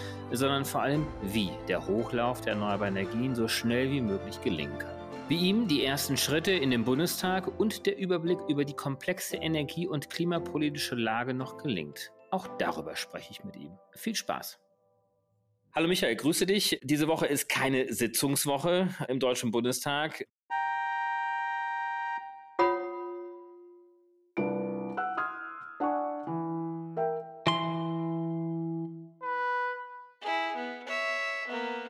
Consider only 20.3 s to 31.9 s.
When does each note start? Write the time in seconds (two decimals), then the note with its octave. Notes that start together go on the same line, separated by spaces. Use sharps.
20.51 G5 A#5
22.59 F4 C#5 F#5 B5 D#6
24.37 C2 D4 F4 B4 D7
24.97 F#5 E6 F#6
25.17 C6 D#6 F6 G#6
25.80 D4 F#5 G#5 C#6
26.27 E3
26.97 A#4 E5 G5
27.47 E3 C6
29.23 B4
30.21 E4 G#4
30.55 B3
30.86 C#5 E5
31.47 A#3 B3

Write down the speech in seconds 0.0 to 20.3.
sondern vor allem, wie der Hochlauf der erneuerbaren Energien so schnell wie möglich gelingen kann. Wie ihm die ersten Schritte in den Bundestag und der Überblick über die komplexe energie- und klimapolitische Lage noch gelingt. Auch darüber spreche ich mit ihm. Viel Spaß! Hallo Michael, grüße dich. Diese Woche ist keine Sitzungswoche im Deutschen Bundestag.